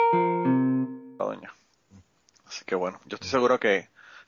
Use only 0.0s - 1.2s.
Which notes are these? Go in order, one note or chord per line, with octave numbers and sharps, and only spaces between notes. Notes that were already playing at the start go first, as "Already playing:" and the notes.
Already playing: A#4
F3
C3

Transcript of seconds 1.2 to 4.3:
la doña. Así que bueno, yo estoy seguro que